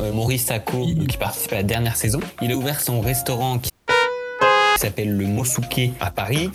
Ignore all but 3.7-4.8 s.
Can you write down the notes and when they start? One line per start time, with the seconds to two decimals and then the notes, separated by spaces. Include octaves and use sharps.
3.89 A#4 B4
4.41 G#4 C5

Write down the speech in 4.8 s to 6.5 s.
s'appelle le Mosuke à Paris.